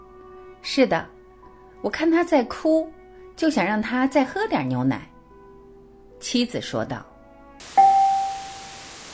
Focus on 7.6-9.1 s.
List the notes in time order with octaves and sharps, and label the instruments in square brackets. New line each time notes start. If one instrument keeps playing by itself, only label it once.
[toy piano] G5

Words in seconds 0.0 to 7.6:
是的，我看他在哭，就想让他再喝点牛奶。妻子说道。